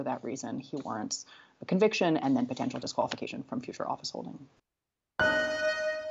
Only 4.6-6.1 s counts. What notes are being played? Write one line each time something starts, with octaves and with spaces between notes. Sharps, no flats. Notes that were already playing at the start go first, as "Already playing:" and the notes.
D#5 F#6